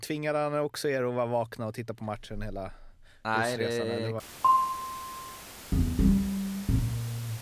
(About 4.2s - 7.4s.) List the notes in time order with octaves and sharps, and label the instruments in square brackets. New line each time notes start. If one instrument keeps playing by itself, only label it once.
[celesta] C6
[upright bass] E2
G3
A#2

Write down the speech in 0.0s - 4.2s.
Tvingade han också er att vara vakna och titta på matchen hela... Nej, det vad?